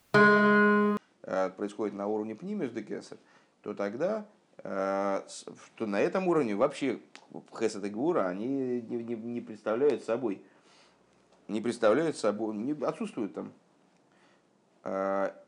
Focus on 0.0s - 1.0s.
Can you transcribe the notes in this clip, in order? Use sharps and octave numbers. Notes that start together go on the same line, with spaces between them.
G#3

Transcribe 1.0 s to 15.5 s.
э, происходит на уровне пнимис декесет, то тогда э, то на этом уровне вообще хесед и гура, они не, не, не представляют собой, не представляют собой, не, отсутствуют там.